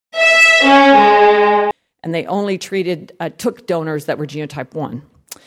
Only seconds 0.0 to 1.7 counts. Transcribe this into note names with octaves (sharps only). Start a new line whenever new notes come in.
E5
C#4
G#3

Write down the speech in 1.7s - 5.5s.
and they only treated, uh, took donors that were genotype 1.